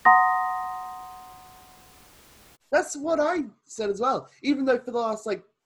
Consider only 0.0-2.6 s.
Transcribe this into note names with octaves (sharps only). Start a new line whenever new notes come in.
F#5 A#5 C6 D#6 A#6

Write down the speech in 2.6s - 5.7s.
that's what I said as well. Even though for the last like